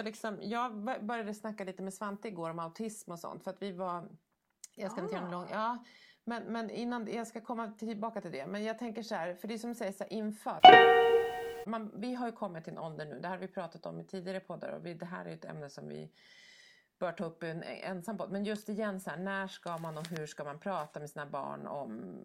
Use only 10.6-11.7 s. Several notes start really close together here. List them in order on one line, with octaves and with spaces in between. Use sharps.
F#5 G4 A#4